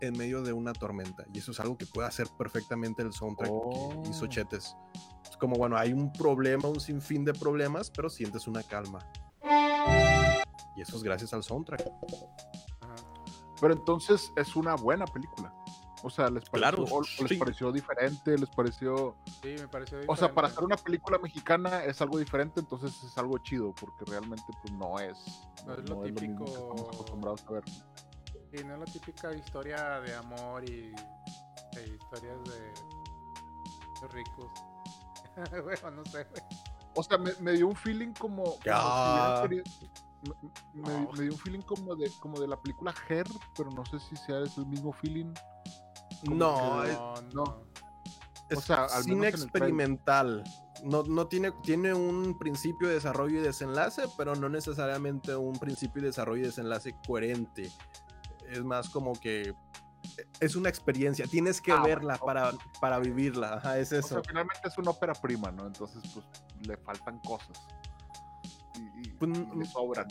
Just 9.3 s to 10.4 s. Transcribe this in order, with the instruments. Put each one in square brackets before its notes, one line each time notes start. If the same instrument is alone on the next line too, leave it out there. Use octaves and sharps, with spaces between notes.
[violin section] D4
[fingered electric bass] D2 C3 E3 [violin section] G4 E5 B6